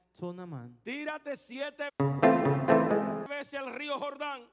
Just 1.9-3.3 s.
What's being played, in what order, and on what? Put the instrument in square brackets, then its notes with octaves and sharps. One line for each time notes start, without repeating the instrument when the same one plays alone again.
[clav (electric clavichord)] C#3
E3 A3 C4 F4
C#3
E3 A3 C4 F4
G#3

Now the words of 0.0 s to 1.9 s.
told Naaman, tírate siete